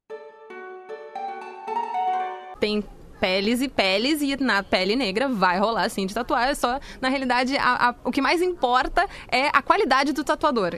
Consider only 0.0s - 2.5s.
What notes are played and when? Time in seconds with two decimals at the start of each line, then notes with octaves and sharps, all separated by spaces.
0.10 A4 D5
0.50 F#4
0.89 A4 D5
1.15 G5
1.28 F#4
1.41 A5
1.67 A4 A5
1.76 A#5
1.83 A5
1.94 F#5
2.07 F#4
2.13 C5
2.20 D5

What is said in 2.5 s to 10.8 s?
tem peles e peles e na pele negra vai rolar sim de tatuar. É só, na realidade, a- a- o que mais importa é a qualidade do tatuador